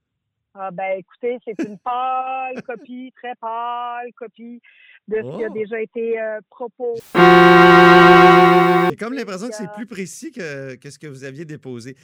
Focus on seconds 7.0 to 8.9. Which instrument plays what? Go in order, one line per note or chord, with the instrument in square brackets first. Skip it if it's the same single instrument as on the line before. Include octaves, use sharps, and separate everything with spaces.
[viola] F3 F#4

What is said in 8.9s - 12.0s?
J'ai comme l'impression que c'est Euh, plus précis que, que ce que vous aviez déposé.